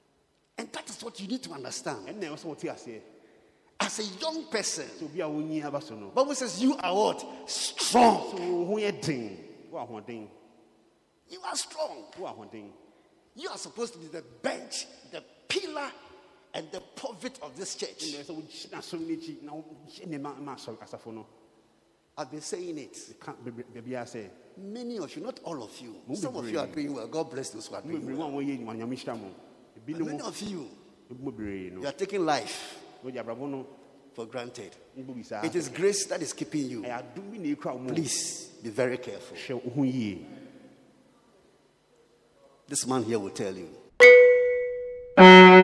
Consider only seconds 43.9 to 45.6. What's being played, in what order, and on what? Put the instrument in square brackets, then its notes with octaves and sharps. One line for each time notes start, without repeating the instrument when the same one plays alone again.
[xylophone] B4 B6 C#7
[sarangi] F#3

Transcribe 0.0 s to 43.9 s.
And that is what you need to understand. ɛnna ɛwɔ sɛ wɔte aseɛ As a young person, sɛ obi a wonyi aba so no. Bible says you are what? Strong. sɛ wo ho yɛ den wo ahoɔden You are strong. You are supposed to be the bench, the pillar, and the pivot of this church. ɛnna ɛsɛ wogyina asɔre no akyi na wohyɛ nneɛma ma asɔre asafo no I've been saying it. ka baabiaa sɛ Many of you, not all of you. Some of you are doing well. God bless those who are doing well. wo a wɔyɛ nnwuma nyame hyira mo But many of you, you are taking life wode abrabɔ no for granted. mbɔ bi saa It is grace that is keeping you. ɛyɛ adom bi na ɛkura wo mu Please be very careful. hwɛ wo ho yie This man here will tell you.